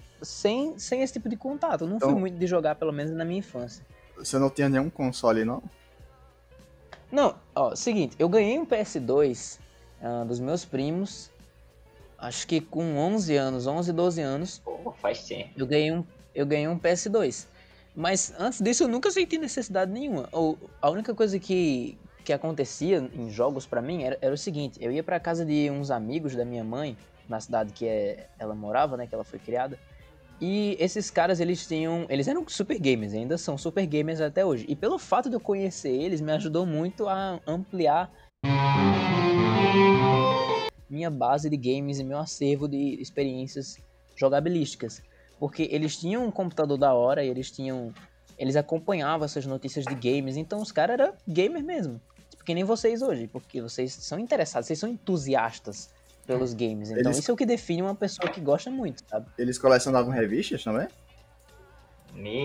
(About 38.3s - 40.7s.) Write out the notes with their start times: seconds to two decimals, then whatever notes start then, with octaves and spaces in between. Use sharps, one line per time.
38.44 C#3
38.75 G2
38.93 F#3
39.12 F3
39.38 A2
39.55 G3
39.66 G3
39.94 C3
40.12 C5
40.32 A#4
40.49 A4